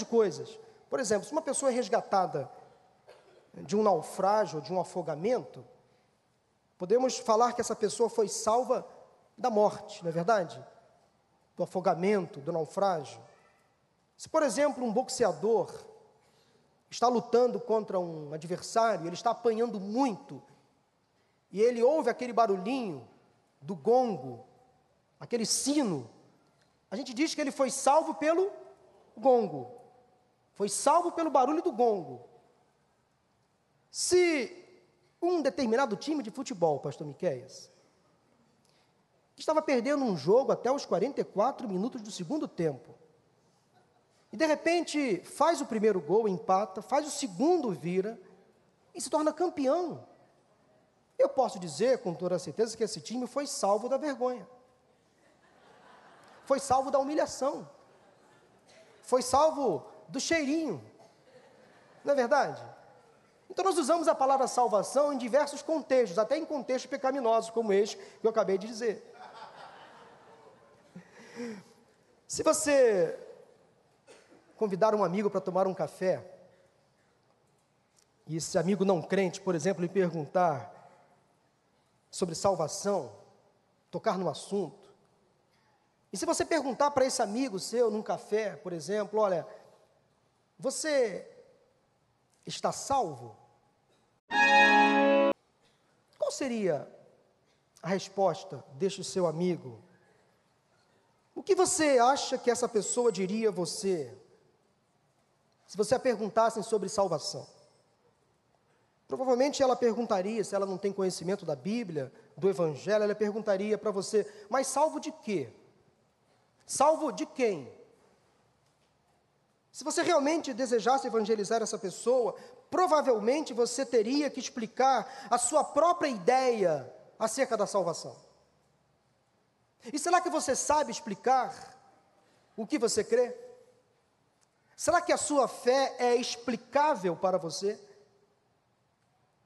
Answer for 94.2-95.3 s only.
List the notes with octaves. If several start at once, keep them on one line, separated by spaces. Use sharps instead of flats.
G#3 C#4 E4 G#5 A#5